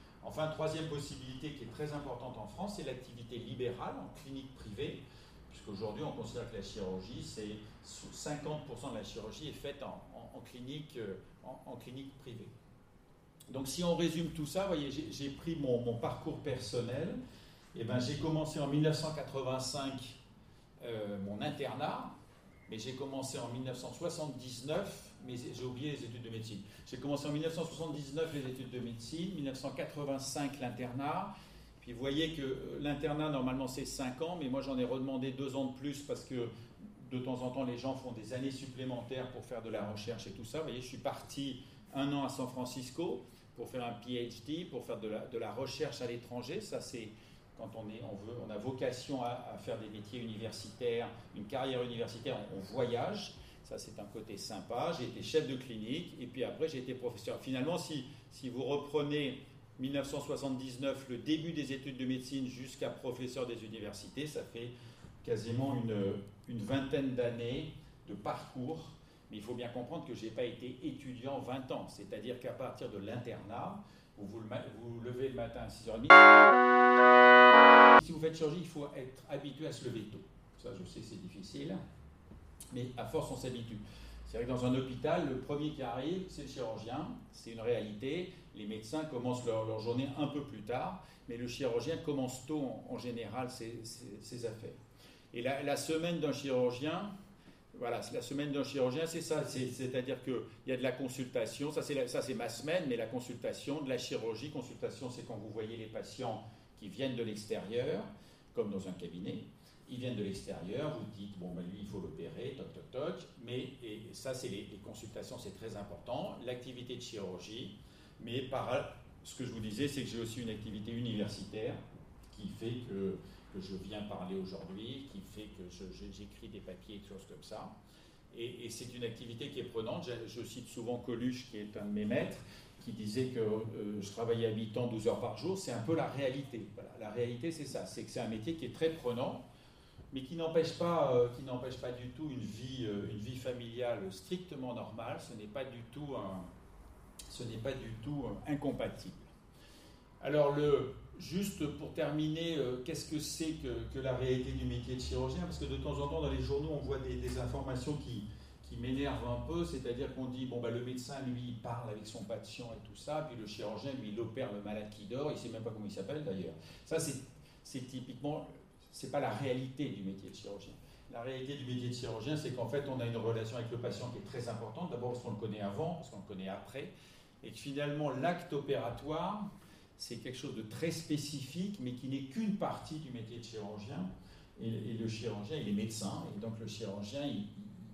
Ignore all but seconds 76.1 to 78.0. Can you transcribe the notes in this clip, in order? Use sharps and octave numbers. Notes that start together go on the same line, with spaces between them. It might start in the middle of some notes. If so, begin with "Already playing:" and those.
Already playing: G#3 D#4 F#4 C#5 F5
B3 F#4
B4 D#5
A#3 C#4 F#4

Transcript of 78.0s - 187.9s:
Si vous faites chirurgie, il faut être habitué à se lever tôt. Ça, je sais, c'est difficile. Mais à force, on s'habitue. C'est vrai que dans un hôpital, le premier qui arrive, c'est le chirurgien. C'est une réalité. Les médecins commencent leur, journée un peu plus tard, mais le chirurgien commence tôt en, général ses, affaires. Et la semaine d'un chirurgien, voilà, la semaine d'un chirurgien, c'est ça. C'est-à-dire qu'il y a de la consultation. Ça, c'est ma semaine, mais la consultation, de la chirurgie. Consultation, c'est quand vous voyez les patients qui viennent de l'extérieur, comme dans un cabinet. Ils viennent de l'extérieur, vous dites, bon, ben, lui, il faut l'opérer, toc, toc, toc. Mais et ça, c'est les, consultations, c'est très important. L'activité de chirurgie, mais par ce que je vous disais, c'est que j'ai aussi une activité universitaire qui fait que, que je viens parler aujourd'hui, qui fait que j'écris des papiers, des choses comme ça. Et, c'est une activité qui est prenante. Je, cite souvent Coluche, qui est un de mes maîtres, qui disait que euh, je travaillais à mi-temps 12 heures par jour. C'est un peu la réalité. La réalité, c'est ça. C'est que c'est un métier qui est très prenant, mais qui n'empêche pas, euh, pas du tout une vie, euh, une vie familiale strictement normale. Ce n'est pas du tout ce n'est pas du tout incompatible. Alors le, juste pour terminer, qu'est-ce que c'est que, la réalité du métier de chirurgien? Parce que de temps en temps dans les journaux, on voit des informations qui, qui m'énerve un peu, c'est-à-dire qu'on dit, bon, bah, le médecin, lui, il parle avec son patient et tout ça, puis le chirurgien, lui, il opère le malade qui dort, il ne sait même pas comment il s'appelle d'ailleurs. Ça, c'est typiquement, c'est pas la réalité du métier de chirurgien. La réalité du métier de chirurgien, c'est qu'en fait, on a une relation avec le patient qui est très importante, d'abord parce qu'on le connaît avant, parce qu'on le connaît après, et que finalement, l'acte opératoire, c'est quelque chose de très spécifique, mais qui n'est qu'une partie du métier de chirurgien. Et, et, le chirurgien, il est médecin, et donc le chirurgien, il,